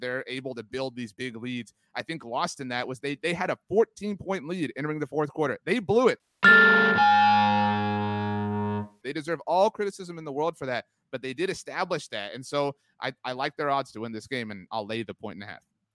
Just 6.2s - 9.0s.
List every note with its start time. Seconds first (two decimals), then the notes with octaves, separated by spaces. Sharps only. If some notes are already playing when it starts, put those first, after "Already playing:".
6.44 G3 A3 F6 A6
6.95 G#2 G#5